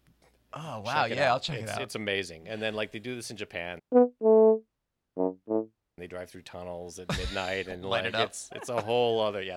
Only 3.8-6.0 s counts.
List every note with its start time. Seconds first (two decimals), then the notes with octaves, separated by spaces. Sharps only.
3.93 B3
4.24 A3
5.17 F#2
5.49 A2